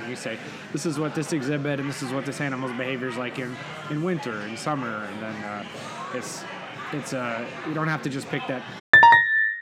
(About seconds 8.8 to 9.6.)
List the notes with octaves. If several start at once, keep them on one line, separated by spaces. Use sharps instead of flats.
A6
A#5
A#6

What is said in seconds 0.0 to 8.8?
And you say, "This is what this exhibit, and this is what this animal's behavior is like in in winter and summer," and then uh, it's it's uh you don't have to just pick that